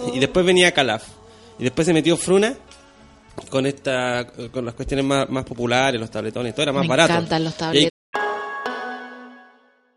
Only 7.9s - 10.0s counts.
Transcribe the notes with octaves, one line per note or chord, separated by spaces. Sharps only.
G#3 C#5
B3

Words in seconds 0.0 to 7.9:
Y después venía Calaf. Y después se metió Fruna con esta con las cuestiones más, más populares, los tabletones, todo era más Me barato. encantan los tabletones.